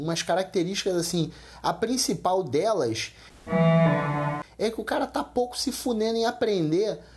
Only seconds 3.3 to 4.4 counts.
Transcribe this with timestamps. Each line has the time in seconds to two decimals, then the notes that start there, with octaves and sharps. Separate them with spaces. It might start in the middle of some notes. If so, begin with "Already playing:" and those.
3.49 E3
3.85 D3